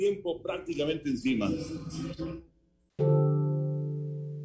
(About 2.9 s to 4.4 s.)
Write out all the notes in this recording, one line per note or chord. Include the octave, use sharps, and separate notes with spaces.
D3 F3 G4 A4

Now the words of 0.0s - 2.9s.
tiempo prácticamente encima.